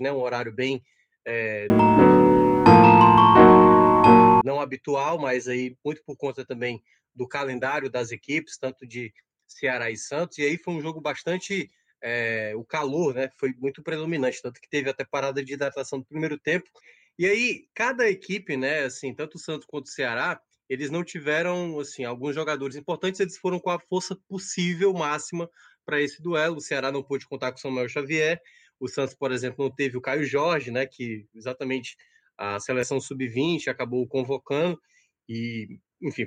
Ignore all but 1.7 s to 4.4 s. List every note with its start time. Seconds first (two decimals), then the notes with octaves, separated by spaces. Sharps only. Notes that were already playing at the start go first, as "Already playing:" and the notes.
Already playing: A2 F#3 A#3 D#4
1.79 A#5
1.96 D3 F#3 B3
2.66 A2 F3 A#3 A5
2.84 A#5
3.01 C6
3.18 C#6
3.35 F#3 A#3 D#4 F#4
4.04 A#2 F#3 A#3 A5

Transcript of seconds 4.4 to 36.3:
não habitual, mas aí muito por conta também do calendário das equipes, tanto de Ceará e Santos, e aí foi um jogo bastante é, o calor né, foi muito predominante, tanto que teve até parada de hidratação no primeiro tempo. E aí, cada equipe, né, assim, tanto o Santos quanto o Ceará, eles não tiveram, assim, alguns jogadores importantes, eles foram com a força possível máxima para esse duelo. O Ceará não pôde contar com o Samuel Xavier, o Santos, por exemplo, não teve o Caio Jorge, né, que exatamente a seleção sub-20 acabou convocando, e, enfim,